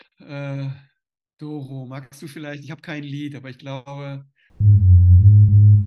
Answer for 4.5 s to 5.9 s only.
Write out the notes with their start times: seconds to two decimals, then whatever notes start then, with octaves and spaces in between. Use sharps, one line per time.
4.60 G#2
4.75 F#2
4.89 F2
5.00 F#2
5.10 F2
5.19 G#2
5.48 G#2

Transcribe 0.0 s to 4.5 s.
Äh, Doro, magst du vielleicht, ich habe kein Lied, aber ich glaube,